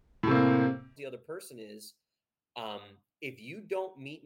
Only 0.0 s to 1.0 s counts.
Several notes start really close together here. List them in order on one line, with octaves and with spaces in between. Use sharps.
A2 C3 A#3 C4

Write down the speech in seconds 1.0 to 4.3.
the other person is um, if you don't meet